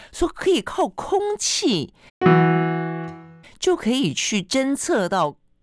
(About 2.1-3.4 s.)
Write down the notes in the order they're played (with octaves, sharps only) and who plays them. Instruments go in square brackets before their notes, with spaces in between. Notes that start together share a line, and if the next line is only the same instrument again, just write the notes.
[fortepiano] E3 F#4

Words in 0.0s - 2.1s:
说可以靠空气